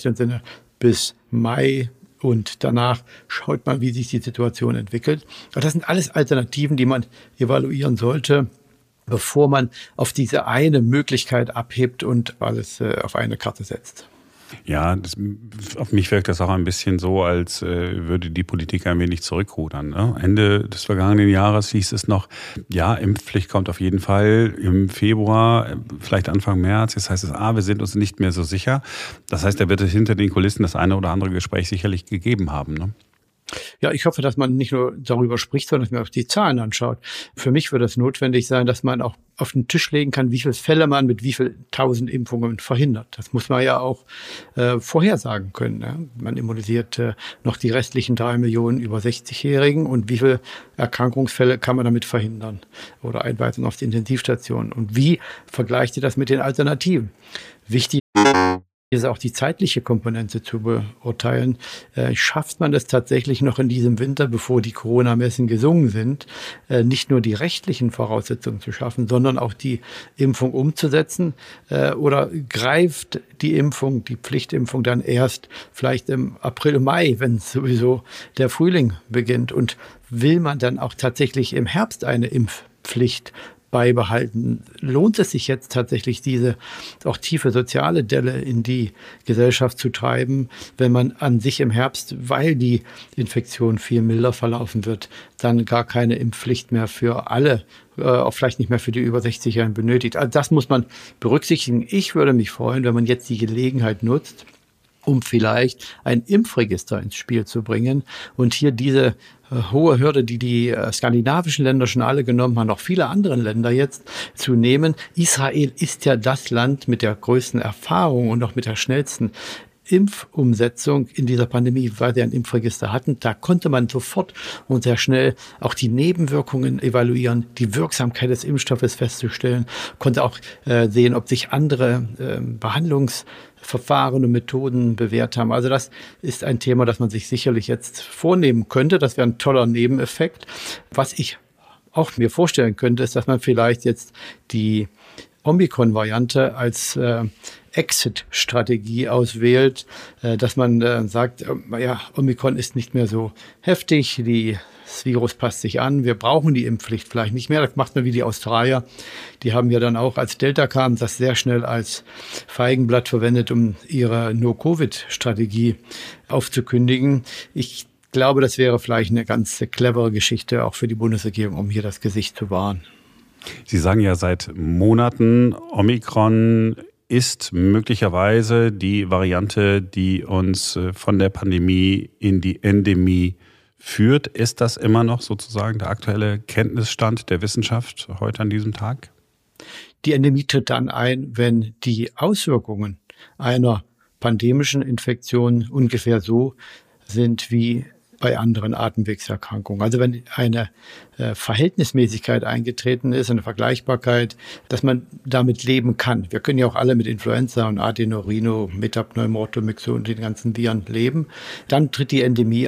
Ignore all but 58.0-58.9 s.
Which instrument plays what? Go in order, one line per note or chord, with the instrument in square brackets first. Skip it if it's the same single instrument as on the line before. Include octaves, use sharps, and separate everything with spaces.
[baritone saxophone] G#2
C#3
F#2